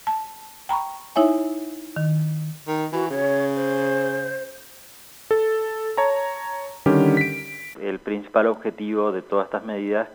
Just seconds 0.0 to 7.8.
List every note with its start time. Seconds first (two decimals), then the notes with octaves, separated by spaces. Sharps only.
0.07 A5
0.69 G5 A#5 B5 C#6
1.16 D#4 E4 C#5 E5 G#5
1.96 D#3
2.67 D#3
2.93 E3 F#4
3.10 C#3 C#5
3.56 C5
5.31 A4
5.97 C#5 A5 A#5
6.86 D3 D#3 G3 C#4 G4
7.17 B6 D7